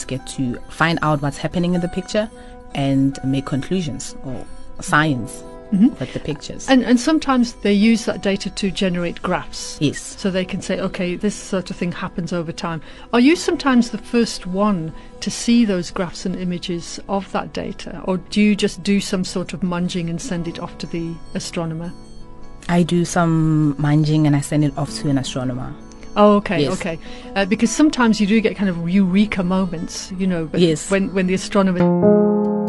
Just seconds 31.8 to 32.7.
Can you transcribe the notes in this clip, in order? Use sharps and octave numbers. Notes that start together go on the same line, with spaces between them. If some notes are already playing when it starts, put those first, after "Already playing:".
Already playing: F3
G#3